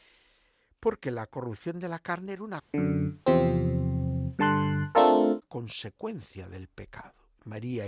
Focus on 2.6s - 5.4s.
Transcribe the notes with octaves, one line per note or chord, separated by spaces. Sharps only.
F#2 D3
E2 C3 F3 C4
G2 D3 A5 C6 F#6
A3 C4 D4 F4 A4 A#4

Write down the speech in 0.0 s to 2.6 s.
Porque la corrupción de la carne era una